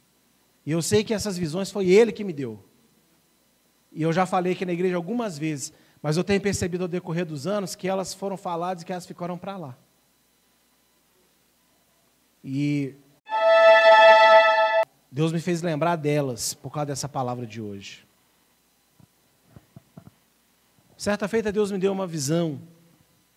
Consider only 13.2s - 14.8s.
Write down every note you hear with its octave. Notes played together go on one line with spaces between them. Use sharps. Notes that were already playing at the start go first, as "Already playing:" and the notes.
E5 A5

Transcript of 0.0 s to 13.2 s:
E eu sei que essas visões foi Ele que me deu. E eu já falei aqui na igreja algumas vezes, mas eu tenho percebido ao decorrer dos anos que elas foram faladas e que elas ficaram para lá. E